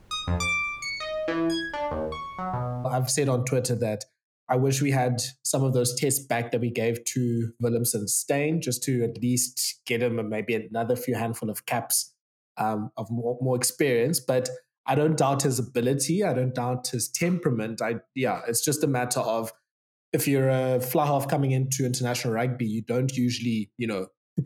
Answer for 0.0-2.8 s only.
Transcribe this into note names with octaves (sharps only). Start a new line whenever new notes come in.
D#6
F2
D6
C#7
D#5
E3
G#6
D4
D#2
C#6
F#3
B2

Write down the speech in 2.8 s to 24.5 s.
I've said on Twitter that I wish we had some of those tests back that we gave to Williamson Steyn, just to at least get him maybe another few handful of caps um, of more, more experience. But I don't doubt his ability. I don't doubt his temperament. I yeah, it's just a matter of if you're a fly half coming into international rugby, you don't usually, you know,